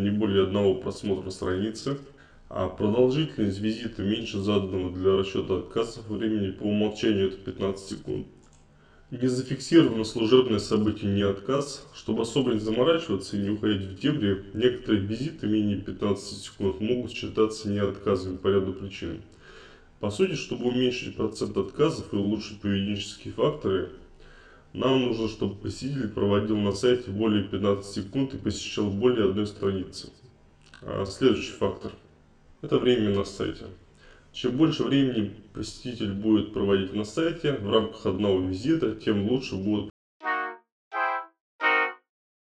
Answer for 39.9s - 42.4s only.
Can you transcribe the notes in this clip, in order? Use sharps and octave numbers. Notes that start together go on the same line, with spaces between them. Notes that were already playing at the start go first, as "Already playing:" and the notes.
A#3 D#4 F#4
E4 G#4 C5 E5 G5
C4 D#4 F#4 A#4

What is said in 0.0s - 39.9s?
не более одного просмотра страницы, а продолжительность визита меньше заданного для расчета отказов времени по умолчанию это 15 секунд. Не зафиксировано служебное событие не отказ. Чтобы особо не заморачиваться и не уходить в дебри, некоторые визиты менее 15 секунд могут считаться не отказами по ряду причин. По сути, чтобы уменьшить процент отказов и улучшить поведенческие факторы, нам нужно, чтобы посетитель проводил на сайте более 15 секунд и посещал более одной страницы. А следующий фактор– это время на сайте. Чем больше времени посетитель будет проводить на сайте в рамках одного визита, тем лучше будут